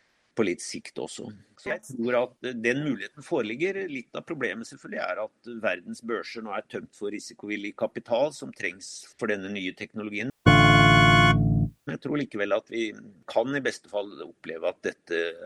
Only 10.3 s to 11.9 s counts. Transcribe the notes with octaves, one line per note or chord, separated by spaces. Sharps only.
A1 D3 F4 C#6 F#6